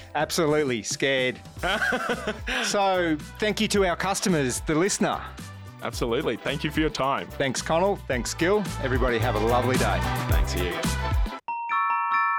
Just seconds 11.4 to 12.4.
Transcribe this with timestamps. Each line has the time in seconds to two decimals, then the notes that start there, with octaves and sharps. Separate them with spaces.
11.48 A#5
11.69 C#6 E6 A6 D7
11.90 A#5
12.11 C#6 E6 A6 D7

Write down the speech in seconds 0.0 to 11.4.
Absolutely scared. so, thank you to our customers, the listener. Absolutely. Thank you for your time. Thanks, Connell. Thanks, Gil. Everybody have a lovely day. Thanks, you.